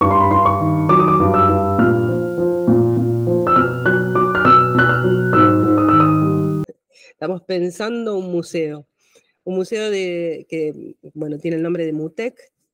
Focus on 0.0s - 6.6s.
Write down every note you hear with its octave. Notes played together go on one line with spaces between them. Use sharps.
G2 C#6
C6
B5
G2 C6
C#6
D#3
F#3 D6
D#6
D6
G2
E6
G2
A#2 F6
F3
F3
A#2
A#2
F3
E6
B2 F6
F#3 F#6
F#3 D6
F6
B2 E6
B2 F#6
F6
F#3
G#2 E6
G#2
D#6
D#3 E6
D#6
G3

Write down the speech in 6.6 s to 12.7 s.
estamos pensando un museo un museo de, que, bueno, tiene el nombre de MUTEC,